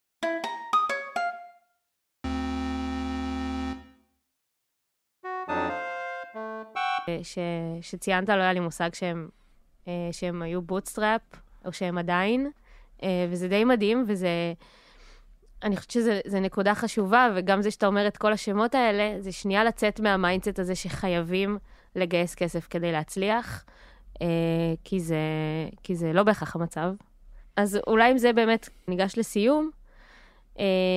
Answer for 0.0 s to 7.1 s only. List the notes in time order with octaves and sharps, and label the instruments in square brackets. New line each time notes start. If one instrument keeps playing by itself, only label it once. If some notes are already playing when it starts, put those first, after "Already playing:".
[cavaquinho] E4
A#5
D#6
C#5
F5
[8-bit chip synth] D2 C4
[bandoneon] F#4
F2 F#3 D4 D#4 A5 D#6
C5 F5
A3
F#5 G5 C#6 E6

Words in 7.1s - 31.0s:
ש, שציינת לא היה לי מושג שהם, אה, שהם היו bootstrap, או שהם עדיין, אה, וזה די מדהים, וזה... אני חושבת שזו נקודה חשובה, וגם זה שאתה אומר את כל השמות האלה, זה שנייה לצאת מה mindset הזה שחייבים לגייס כסף כדי להצליח, אה, כי, זה, כי זה לא בהכרח המצב. אז אולי עם זה באמת ניגש לסיום, אה,